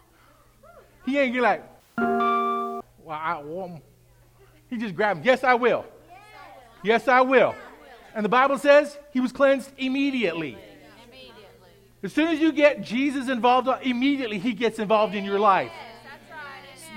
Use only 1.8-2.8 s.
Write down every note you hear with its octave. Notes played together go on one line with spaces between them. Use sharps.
A#3 G4 F6
D6